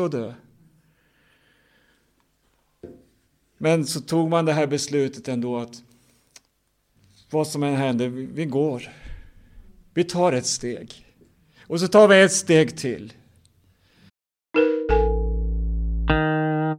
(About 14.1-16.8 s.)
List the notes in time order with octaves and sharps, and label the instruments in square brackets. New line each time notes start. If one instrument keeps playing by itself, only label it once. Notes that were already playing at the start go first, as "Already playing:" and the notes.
[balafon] D#4 A#4 B4
[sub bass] A1 [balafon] A4 A#4 G#5
[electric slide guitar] D#3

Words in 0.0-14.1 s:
att dö. Men så tog man det här beslutet ändå att vad som än händer, vi går. Vi tar ett steg. Och så tar vi ett steg till.